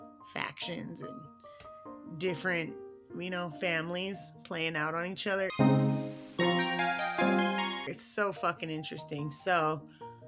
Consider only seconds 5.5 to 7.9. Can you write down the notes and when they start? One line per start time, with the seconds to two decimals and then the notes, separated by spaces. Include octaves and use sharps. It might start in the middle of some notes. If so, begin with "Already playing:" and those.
Already playing: C6 D#6
5.59 C#3 G#3 C4 D#4
6.39 F3 C4 F4 A#5 C#6
6.59 G5 A#5
6.79 F5 G#5
6.99 D#5 G5
7.18 G3 C4 F4 F5 G#5
7.39 G#5 C6
7.58 A#5 C#6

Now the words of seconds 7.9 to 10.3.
It's so fucking interesting. So,